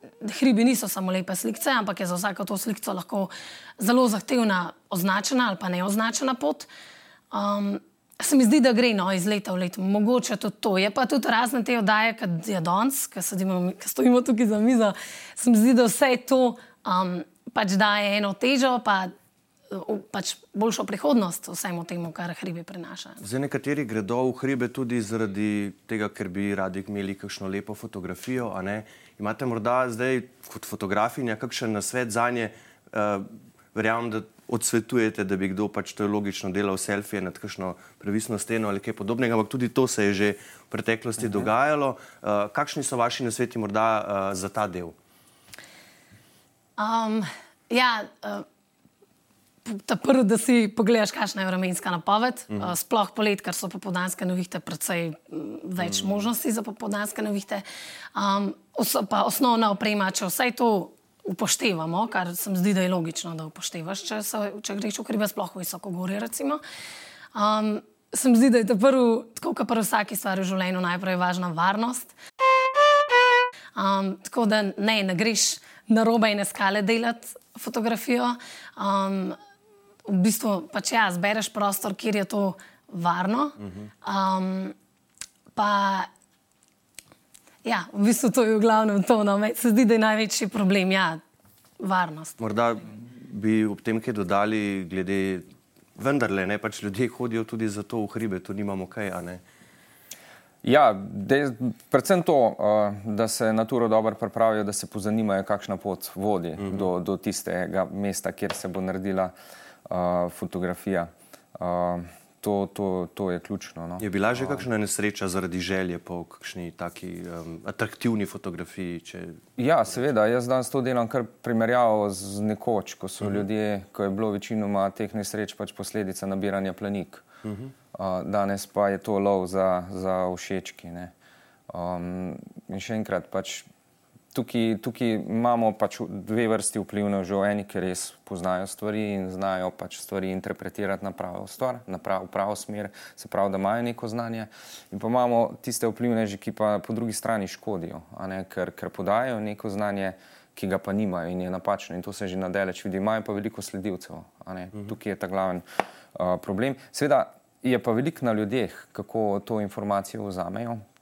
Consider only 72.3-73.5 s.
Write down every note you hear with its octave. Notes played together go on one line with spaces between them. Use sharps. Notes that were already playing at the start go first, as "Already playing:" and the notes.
C5
D5
B4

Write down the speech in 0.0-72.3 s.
da hribi niso samo lepe slike, ampak je za vsako to sliko lahko zelo zahtevna, označena ali pa neoznačena pot. Um, Se mi zdi, da gre no, iz leta v leto, mogoče tudi to. Je pa tudi razne te oddaje, kot je danes, ki stojimo tukaj za mizo. Se mi zdi, da vse to um, pač daje eno težo, pa pač boljšo prihodnost vsemu temu, kar hribe prinaša. Zdaj, nekateri gredo v hribe tudi zaradi tega, ker bi radi imeli kakšno lepo fotografijo. Imate morda zdaj kot fotografinja kakšen nasvet za nje? Uh, verjamem, da odsvetujete, da bi kdo pač to logično delal selfije nad kakšno previsno steno ali kaj podobnega, ampak tudi to se je že v preteklosti mhm. -huh. dogajalo. Uh, kakšni so vaši nasveti morda uh, za ta del? Um, ja, uh, ta prvi, da si pogledaš, kakšna je vremenska napoved, uh -huh. uh, sploh polet, ker so popoldanske novihte, predvsej več uh -huh. možnosti za popoldanske novihte. Um, os pa osnovna oprema, če vse to upoštevamo, kar se mi zdi, da je logično, da upoštevaš, če, so, če greš v hribe, sploh v visoko gore. Recimo. Um, Se mi zdi, da je to prvo, tako kot pri vsaki stvari v življenju, najprej važna varnost.